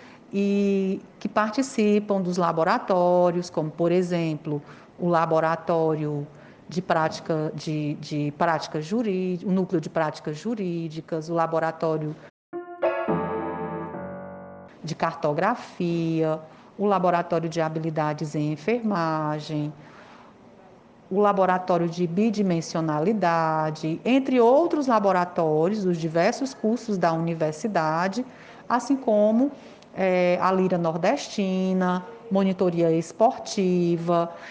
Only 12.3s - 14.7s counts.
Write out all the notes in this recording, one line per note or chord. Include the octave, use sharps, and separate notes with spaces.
F4
F4 C#5 E5 A5 D#7
F2 E3 G3 A3
F#1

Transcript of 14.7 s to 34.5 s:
de cartografia, o laboratório de habilidades em enfermagem, o laboratório de bidimensionalidade, entre outros laboratórios dos diversos cursos da universidade, assim como é, a Lira Nordestina, monitoria esportiva